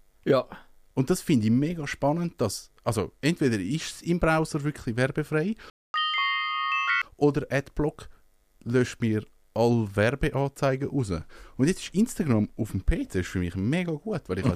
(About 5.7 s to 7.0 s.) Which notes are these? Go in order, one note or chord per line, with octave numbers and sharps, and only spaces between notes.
D#6 A#6 G7
C#6 C7
E7
F6 F#6 A#6 B6 C#7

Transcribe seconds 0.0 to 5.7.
Ja, Und das finde ich mega spannend, dass, also entweder ist es im Browser wirklich werbefrei